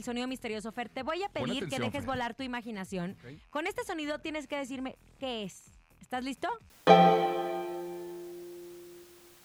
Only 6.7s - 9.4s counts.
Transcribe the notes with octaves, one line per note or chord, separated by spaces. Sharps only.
F3 A4 E5 G5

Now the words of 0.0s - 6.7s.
sonido misterioso, Fer. Te voy a pedir que dejes Fer. volar tu imaginación. Con este sonido tienes que decirme qué es. ¿Estás listo?